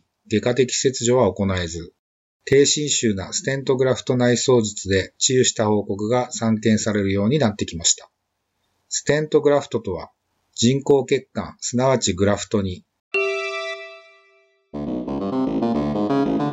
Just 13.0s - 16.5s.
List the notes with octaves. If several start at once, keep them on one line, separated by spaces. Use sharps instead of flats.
G4 E5 D6 E6
D2
B1
C#2
G2
C3
A1
A#2
D2
G#2
C#3
A1
D3